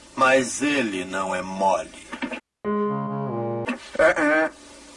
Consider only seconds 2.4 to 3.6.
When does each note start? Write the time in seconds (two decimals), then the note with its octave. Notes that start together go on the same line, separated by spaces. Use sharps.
2.65 G#3
2.87 C#3
3.08 C#3
3.30 A#2